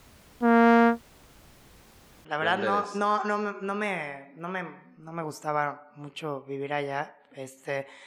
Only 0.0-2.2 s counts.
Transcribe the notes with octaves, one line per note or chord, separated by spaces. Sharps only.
A#3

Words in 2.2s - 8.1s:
La verdad no, no, no, me- no me, no me, no me gustaba mucho vivir allá. Este,